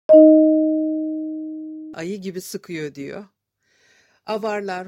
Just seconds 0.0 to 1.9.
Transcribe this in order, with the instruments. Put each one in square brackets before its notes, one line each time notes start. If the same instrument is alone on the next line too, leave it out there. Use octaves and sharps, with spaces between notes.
[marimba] D#4 D#5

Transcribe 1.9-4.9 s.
ayı gibi sıkıyor diyor. Avarlar,